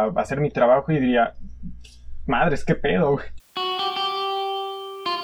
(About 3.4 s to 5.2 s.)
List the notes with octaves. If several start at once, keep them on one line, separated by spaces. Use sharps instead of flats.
F#4
G4
G4
F4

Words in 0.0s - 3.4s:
a hacer mi trabajo y diría, madres, qué pedo, güey.